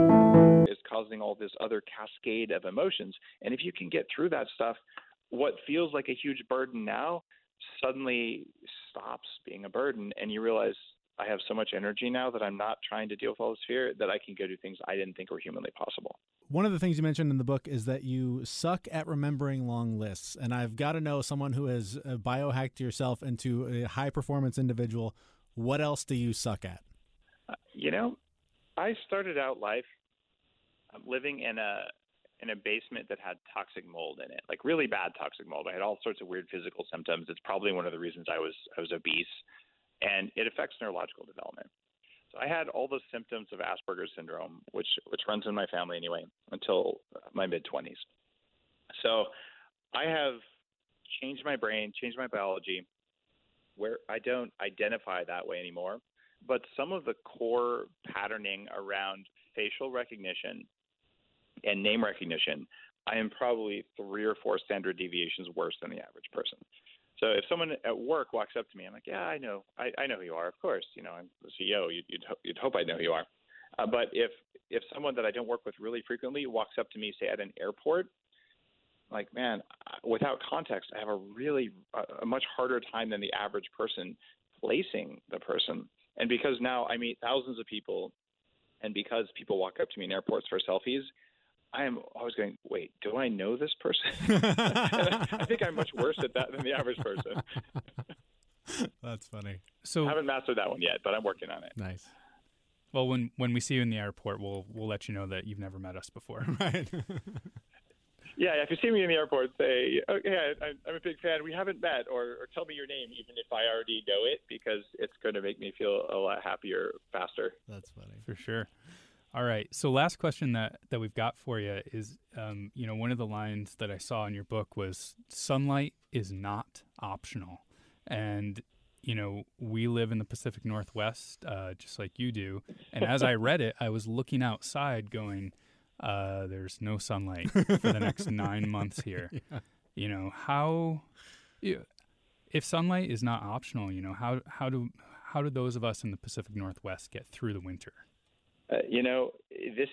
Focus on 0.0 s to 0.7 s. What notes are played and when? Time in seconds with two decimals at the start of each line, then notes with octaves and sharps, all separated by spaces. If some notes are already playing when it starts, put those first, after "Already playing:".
Already playing: E3 E4
0.09 A3
0.34 E3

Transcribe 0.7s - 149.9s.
is causing all this other cascade of emotions. And if you can get through that stuff, what feels like a huge burden now suddenly stops being a burden. And you realize I have so much energy now that I'm not trying to deal with all this fear that I can go do things I didn't think were humanly possible. One of the things you mentioned in the book is that you suck at remembering long lists. And I've got to know someone who has uh, biohacked yourself into a high performance individual. What else do you suck at? You know, I started out life um, living in a in a basement that had toxic mold in it, like really bad toxic mold. I had all sorts of weird physical symptoms. It's probably one of the reasons I was I was obese, and it affects neurological development. So I had all the symptoms of Asperger's syndrome, which which runs in my family anyway, until my mid twenties. So I have changed my brain, changed my biology, where I don't identify that way anymore but some of the core patterning around facial recognition and name recognition, I am probably three or four standard deviations worse than the average person. So if someone at work walks up to me, I'm like, yeah, I know, I, I know who you are. Of course, you know, I'm the CEO. You'd, you'd, you'd hope I know who you are. Uh, but if if someone that I don't work with really frequently walks up to me, say at an airport, like, man, without context, I have a really a much harder time than the average person placing the person. And because now I meet thousands of people, and because people walk up to me in airports for selfies, I am always going, wait, do I know this person? I think I'm much worse at that than the average person. That's funny. So I haven't mastered that one yet, but I'm working on it. Nice. Well, when when we see you in the airport, we'll we'll let you know that you've never met us before. Right. Yeah, if you see me in the airport, say, oh, "Okay, I, I'm a big fan. We haven't met," or, or tell me your name, even if I already know it, because it's going to make me feel a lot happier faster. That's funny for sure. All right. So, last question that that we've got for you is, um, you know, one of the lines that I saw in your book was, "Sunlight is not optional," and you know, we live in the Pacific Northwest, uh, just like you do. And as I read it, I was looking outside, going uh, there's no sunlight for the next nine months here. Yeah. You know how, if sunlight is not optional, you know how how do how do those of us in the Pacific Northwest get through the winter? Uh, you know, this